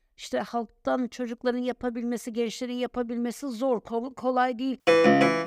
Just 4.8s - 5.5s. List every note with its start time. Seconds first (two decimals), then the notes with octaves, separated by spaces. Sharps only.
4.87 E3
5.04 C#2
5.21 E3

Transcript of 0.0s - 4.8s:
işte halktan çocukların yapabilmesi, gençlerin yapabilmesi zor. Ko- kolay değil.